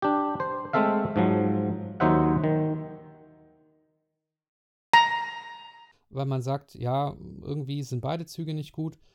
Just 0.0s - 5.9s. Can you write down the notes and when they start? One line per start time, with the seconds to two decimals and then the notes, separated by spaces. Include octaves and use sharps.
0.02 D4 G4
0.40 C5
0.73 G#3 A3 C4 A4 E5 F5
1.16 G#2 F3 F#3
2.00 D#2 F#3 D#4 C5 E5 F#5
2.44 D#3
4.93 A#5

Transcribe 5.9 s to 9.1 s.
weil man sagt, ja, irgendwie sind beide Züge nicht gut.